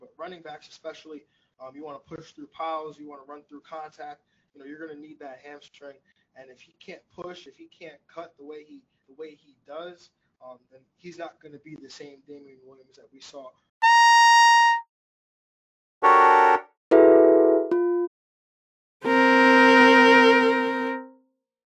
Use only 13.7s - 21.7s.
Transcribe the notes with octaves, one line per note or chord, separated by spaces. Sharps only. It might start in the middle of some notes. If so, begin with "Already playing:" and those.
A#5
D4 F#4 G4 A4 A#4 C#5
E4 F#4 G#4 A4 B4 E5
F4
C4 A#4